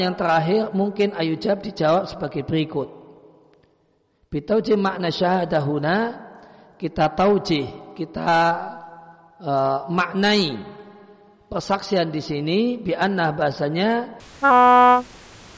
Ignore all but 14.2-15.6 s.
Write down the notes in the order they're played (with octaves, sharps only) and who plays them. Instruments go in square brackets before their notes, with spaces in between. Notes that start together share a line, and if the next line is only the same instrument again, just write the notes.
[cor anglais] C#4
B3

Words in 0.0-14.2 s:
yang terakhir mungkin ayujab dijawab sebagai berikut. Bitauji makna syahadahuna kita tauji, kita uh, maknai persaksian di sini biannah bahasanya